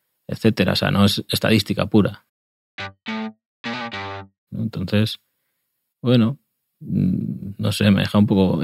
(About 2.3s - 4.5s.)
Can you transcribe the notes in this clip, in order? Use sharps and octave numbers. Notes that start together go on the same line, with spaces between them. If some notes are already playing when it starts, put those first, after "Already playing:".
G2
A2
A#2
B2
A#2
G2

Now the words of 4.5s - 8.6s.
Entonces, bueno, mm, no sé, me deja un poco.